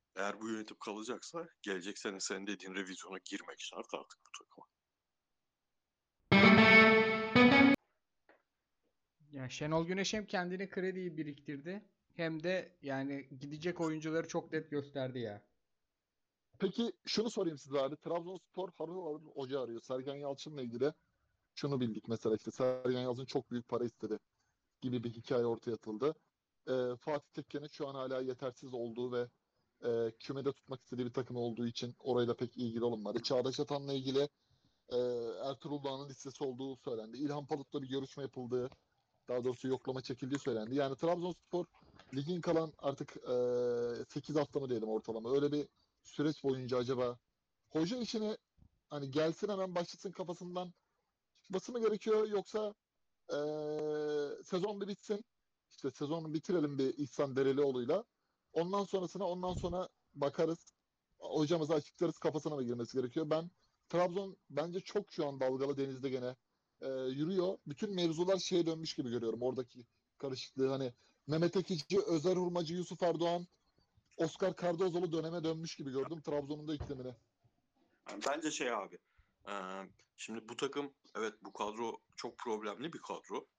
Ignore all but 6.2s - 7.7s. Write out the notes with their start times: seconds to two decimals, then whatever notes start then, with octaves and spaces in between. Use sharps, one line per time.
6.32 G3
6.43 A3
6.58 A3
7.36 B3
7.52 C#4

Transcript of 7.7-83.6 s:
Yani Şenol Güneş hem kendine krediyi biriktirdi hem de yani gidecek oyuncuları çok net gösterdi ya. Peki şunu sorayım size abi. Trabzonspor harıl harıl hoca arıyor. Sergen Yalçın'la ilgili şunu bildik mesela işte Sergen Yalçın çok büyük para istedi gibi bir hikaye ortaya atıldı. Ee, Fatih Tekke'nin şu an hala yetersiz olduğu ve e, kümede tutmak istediği bir takım olduğu için orayla pek ilgili olunmadı. Çağdaş Atan'la ilgili e, Ertuğrul Dağ'ın listesi olduğu söylendi. İlhan Palut'la bir görüşme yapıldığı, daha doğrusu yoklama çekildiği söylendi. Yani Trabzonspor ligin kalan artık e, 8 hafta mı diyelim ortalama. Öyle bir süreç boyunca acaba hoca işini hani gelsin hemen başlasın kafasından çıkması mı gerekiyor yoksa e, sezon bir bitsin işte sezonu bitirelim bir İhsan Derelioğlu'yla ondan sonrasına ondan sonra bakarız hocamıza açıklarız kafasına mı girmesi gerekiyor. Ben Trabzon bence çok şu an dalgalı denizde gene e, yürüyor. Bütün mevzular şeye dönmüş gibi görüyorum oradaki karışıklığı. Hani Mehmet Ekici, Özer Hurmacı, Yusuf Erdoğan, Oscar Cardozo'lu döneme dönmüş gibi gördüm Trabzon'un da iklimini. Yani bence şey abi. e, şimdi bu takım evet bu kadro çok problemli bir kadro.